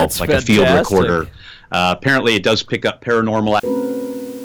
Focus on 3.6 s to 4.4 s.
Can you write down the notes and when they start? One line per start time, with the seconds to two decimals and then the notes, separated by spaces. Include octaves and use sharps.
3.63 A3 C4 C#4 F#4 A#4 B4